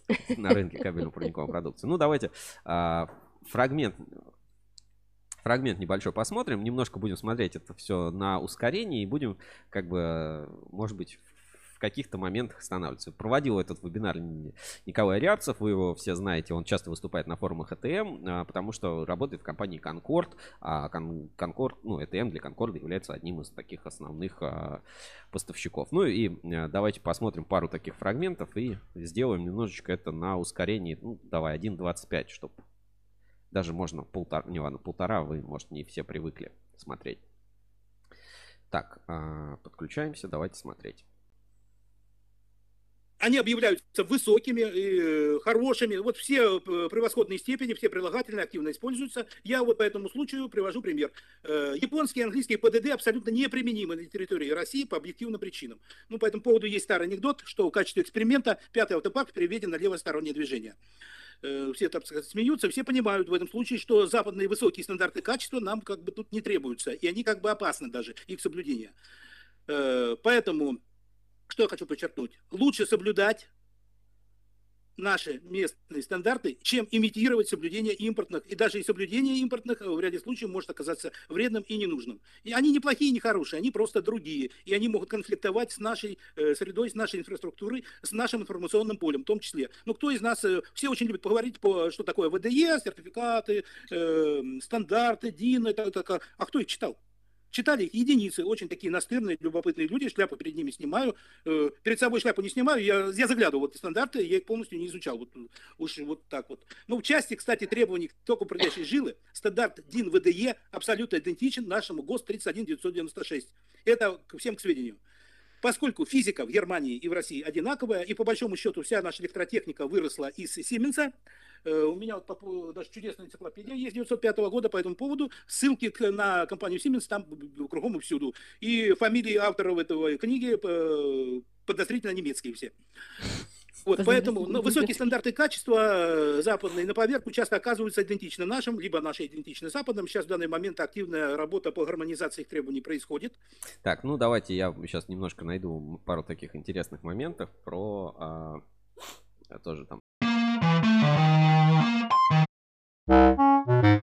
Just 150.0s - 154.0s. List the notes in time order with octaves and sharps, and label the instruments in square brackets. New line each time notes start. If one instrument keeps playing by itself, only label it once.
[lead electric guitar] A#3
E3
A3
D3
D#3
A#3
C6
D#3
[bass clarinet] C2
C#4
B2
G#2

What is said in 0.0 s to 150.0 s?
на рынке кабельно-проводниковой продукции. Ну, давайте а, фрагмент, фрагмент небольшой посмотрим. Немножко будем смотреть это все на ускорении и будем, как бы, может быть, каких-то моментах останавливаться. Проводил этот вебинар Николай Рябцев, вы его все знаете, он часто выступает на форумах ETM, а, потому что работает в компании Конкорд, а Кон- Конкорд, ну, ETM для Конкорда является одним из таких основных а, поставщиков. Ну и э, давайте посмотрим пару таких фрагментов и сделаем немножечко это на ускорении, ну, давай, 1.25, чтобы Даже можно полтора, не ладно, полтора, вы, может, не все привыкли смотреть. Так, а, подключаемся, давайте смотреть они объявляются высокими, э, хорошими. Вот все э, превосходные степени, все прилагательные активно используются. Я вот по этому случаю привожу пример. Э, японские и английские ПДД абсолютно неприменимы на территории России по объективным причинам. Ну, по этому поводу есть старый анекдот, что в качестве эксперимента пятый автопарк переведен на левостороннее движение все так смеются, все понимают в этом случае, что западные высокие стандарты качества нам как бы тут не требуются, и они как бы опасны даже, их соблюдение. Поэтому что я хочу подчеркнуть? Лучше соблюдать наши местные стандарты, чем имитировать соблюдение импортных. И даже и соблюдение импортных в ряде случаев может оказаться вредным и ненужным. И они не плохие, не хорошие, они просто другие. И они могут конфликтовать с нашей э, средой, с нашей инфраструктурой, с нашим информационным полем в том числе. Но кто из нас, э, все очень любят поговорить, по, что такое ВДЕ, сертификаты, э, стандарты, ДИН, это, это, а кто их читал? Читали единицы, очень такие настырные, любопытные люди, шляпу перед ними снимаю. Э, перед собой шляпу не снимаю, я, я заглядываю вот стандарты, я их полностью не изучал, вот, уж вот так вот. Ну, в части, кстати, требований к току проходящей жилы, стандарт ДИН ВДЕ абсолютно идентичен нашему ГОСТ 31996. Это всем к сведению. Поскольку физика в Германии и в России одинаковая, и по большому счету вся наша электротехника выросла из Сименса, э, у меня вот даже чудесная энциклопедия есть 905 года по этому поводу, ссылки на компанию Siemens там кругом и всюду. И фамилии авторов этого книги э, подозрительно немецкие все. Вот, поэтому ну, высокие стандарты качества э, западные на поверку часто оказываются идентичны нашим, либо наши идентичны западным. Сейчас в данный момент активная работа по гармонизации их требований происходит. Так, ну давайте я сейчас немножко найду пару таких интересных моментов про а, тоже там